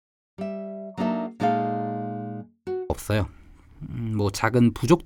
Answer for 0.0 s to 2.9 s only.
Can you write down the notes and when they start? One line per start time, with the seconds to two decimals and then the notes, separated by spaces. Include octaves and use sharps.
0.38 G3 E5
0.97 F#3 A#3 D4 D#4 A4 E5
1.40 A#2 G#3 D#4 A4 C5 F5
2.67 F#4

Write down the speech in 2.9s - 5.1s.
없어요. 음, 뭐 작은 부족